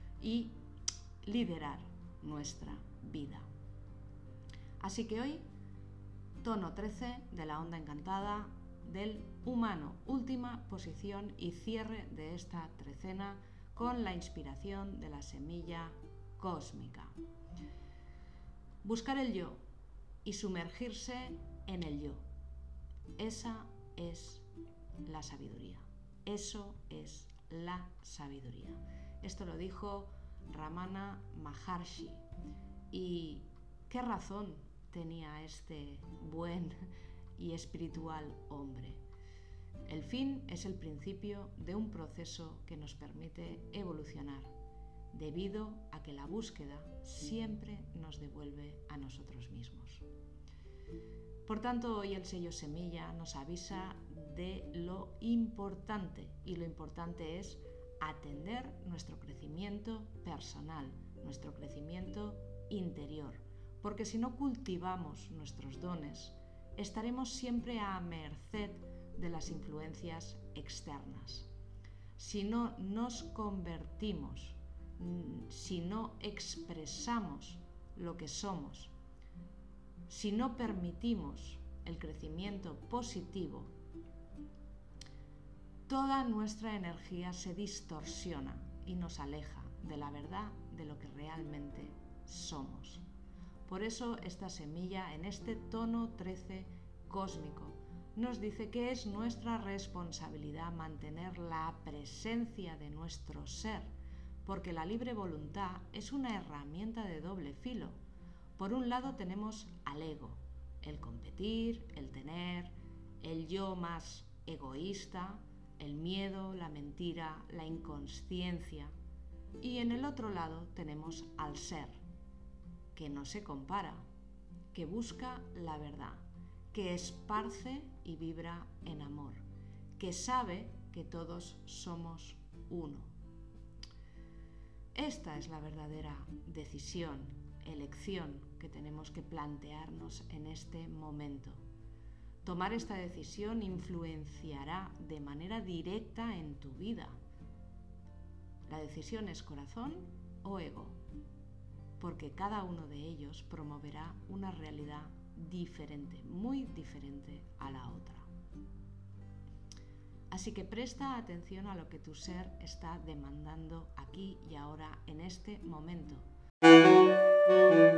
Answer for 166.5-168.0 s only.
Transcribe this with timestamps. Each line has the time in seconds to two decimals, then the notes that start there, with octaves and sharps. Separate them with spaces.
166.63 E3 F#5
166.84 F#3 F#5
167.06 D5
167.48 F#3
167.70 E3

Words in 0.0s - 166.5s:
y liderar nuestra vida. Así que hoy, tono 13 de la onda encantada del humano, última posición y cierre de esta trecena con la inspiración de la semilla cósmica buscar el yo y sumergirse en el yo. Esa es la sabiduría. Eso es la sabiduría. Esto lo dijo Ramana Maharshi. ¿Y qué razón tenía este buen y espiritual hombre? El fin es el principio de un proceso que nos permite evolucionar debido a que la búsqueda siempre nos devuelve a nosotros mismos. Por tanto, hoy el sello semilla nos avisa de lo importante y lo importante es atender nuestro crecimiento personal, nuestro crecimiento interior, porque si no cultivamos nuestros dones, estaremos siempre a merced de las influencias externas. Si no nos convertimos si no expresamos lo que somos, si no permitimos el crecimiento positivo, toda nuestra energía se distorsiona y nos aleja de la verdad de lo que realmente somos. Por eso esta semilla en este tono 13 cósmico nos dice que es nuestra responsabilidad mantener la presencia de nuestro ser porque la libre voluntad es una herramienta de doble filo. Por un lado tenemos al ego, el competir, el tener, el yo más egoísta, el miedo, la mentira, la inconsciencia. Y en el otro lado tenemos al ser, que no se compara, que busca la verdad, que esparce y vibra en amor, que sabe que todos somos uno. Esta es la verdadera decisión, elección que tenemos que plantearnos en este momento. Tomar esta decisión influenciará de manera directa en tu vida. La decisión es corazón o ego, porque cada uno de ellos promoverá una realidad diferente, muy diferente a la otra. Así que presta atención a lo que tu ser está demandando aquí y ahora, en este momento.